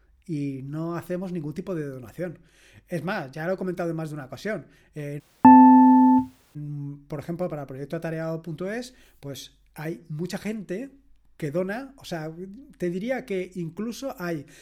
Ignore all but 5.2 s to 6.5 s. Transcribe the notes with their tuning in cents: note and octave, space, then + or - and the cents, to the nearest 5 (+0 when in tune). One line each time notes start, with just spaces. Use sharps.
C4 -30 A5 +0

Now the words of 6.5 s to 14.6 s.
por ejemplo, para el proyecto atareado.es, pues hay mucha gente que dona, o sea, te diría que incluso hay